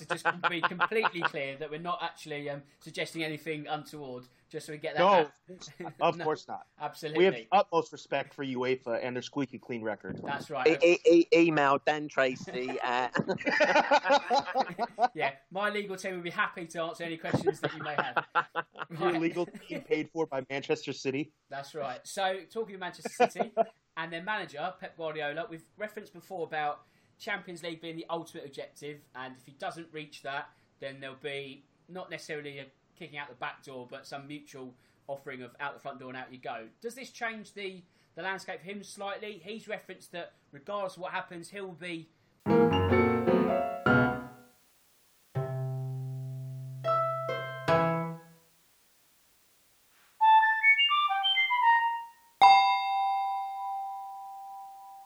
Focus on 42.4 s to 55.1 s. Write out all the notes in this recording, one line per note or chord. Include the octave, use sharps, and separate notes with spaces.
G#2 E3 A#3
F#2 F7
A#2 C4 F#4 A4 A6 C#7
F3 F#3 A3 B3 C4
C#5 E5 F5
C#2 B2 B3 F6
C3
E5 E6
C5
E3 E5 G#6 C#7
A5
A6
C#7
F7
D6
G5
G7
C7
B5
A#5
G5 B5